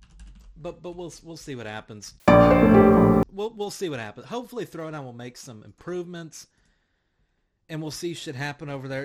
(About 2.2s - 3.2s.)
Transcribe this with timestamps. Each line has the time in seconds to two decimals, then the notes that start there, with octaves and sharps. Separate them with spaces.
2.28 A#1 D5
2.51 C5
2.62 A2 A3
2.74 G4
2.97 A#1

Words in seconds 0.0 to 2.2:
But but we'll we'll see what happens.